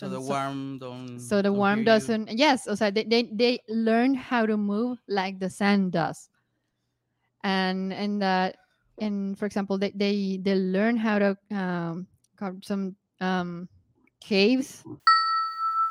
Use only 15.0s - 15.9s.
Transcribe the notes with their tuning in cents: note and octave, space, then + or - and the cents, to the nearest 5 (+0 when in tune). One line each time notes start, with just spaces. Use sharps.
E6 +5